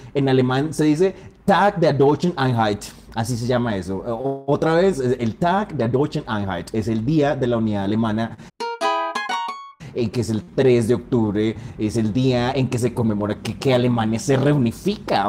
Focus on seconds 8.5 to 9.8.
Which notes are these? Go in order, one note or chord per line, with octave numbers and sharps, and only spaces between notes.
A#4
E4 G#4 G5 B5
G#5 C6
F#5 A#5 C#6
C#6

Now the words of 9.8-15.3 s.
eh, que es el 3 de octubre, es el día en que se conmemora que, Alemania se reunifica,